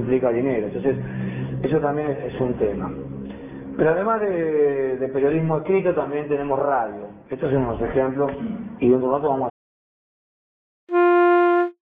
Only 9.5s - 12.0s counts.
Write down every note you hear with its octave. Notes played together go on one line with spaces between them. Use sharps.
F4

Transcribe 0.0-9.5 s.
implica dinero, entonces eso también es, un tema. Pero además de, periodismo escrito también tenemos radio, estos son unos ejemplos y dentro de un rato vamos